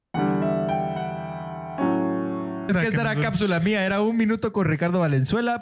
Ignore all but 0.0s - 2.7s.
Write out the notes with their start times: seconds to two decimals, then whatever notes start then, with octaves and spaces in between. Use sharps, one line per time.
0.14 E2 D3 G3 F#5
0.42 E5
0.69 G5
0.96 F#5
1.78 A2 F#3 C#4